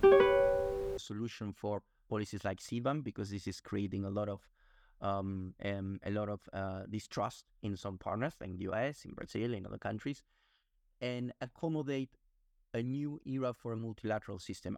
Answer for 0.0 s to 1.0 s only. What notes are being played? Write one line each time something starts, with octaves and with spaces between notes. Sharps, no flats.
G4
C#5
B4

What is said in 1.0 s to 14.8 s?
a solution for policies like CBAM, because this is creating a lot of um, um, a lot of uh, distrust in some partners, like the US, in Brazil, in other countries, and accommodate a new era for a multilateral system.